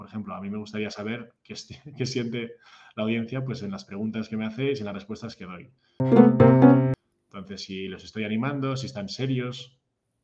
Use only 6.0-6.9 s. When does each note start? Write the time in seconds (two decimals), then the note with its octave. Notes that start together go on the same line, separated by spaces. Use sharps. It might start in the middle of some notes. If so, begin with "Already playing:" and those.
Already playing: C3
6.12 A#3
6.16 A3 B3
6.40 C3 A#3 C4
6.62 B3 C#4